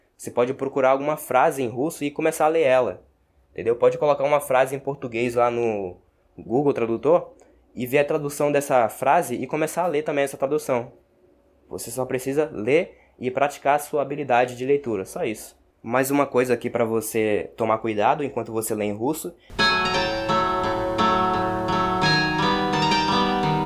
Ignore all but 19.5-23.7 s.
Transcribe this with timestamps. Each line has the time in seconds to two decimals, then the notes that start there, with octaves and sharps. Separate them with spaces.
19.59 F#3 A3 F#5 G#5
19.85 A#5
19.94 A2 G5 A5
20.29 F#3 A3
20.63 A2
20.98 F#3 A3
21.33 A2
21.68 F#3 A3
22.02 D#3 G#5 A#5
22.38 G3 B3
22.73 D#3 A5
22.82 A#5
22.91 G5 A5
23.08 G3 B3
23.43 D#3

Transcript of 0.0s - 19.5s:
Você pode procurar alguma frase em russo e começar a ler ela. Entendeu? Pode colocar uma frase em português lá no Google Tradutor e ver a tradução dessa frase e começar a ler também essa tradução. Você só precisa ler e praticar a sua habilidade de leitura, só isso. Mais uma coisa aqui para você tomar cuidado enquanto você lê em russo